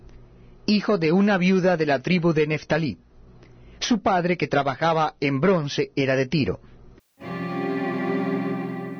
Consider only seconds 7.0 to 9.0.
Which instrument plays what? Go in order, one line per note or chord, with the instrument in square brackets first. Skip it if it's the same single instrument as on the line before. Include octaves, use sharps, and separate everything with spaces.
[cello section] C3 F3 G3 C#4 F4 G4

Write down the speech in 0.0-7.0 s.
hijo de una viuda de la tribu de Neftalí. Su padre, que trabajaba en bronce, era de Tiro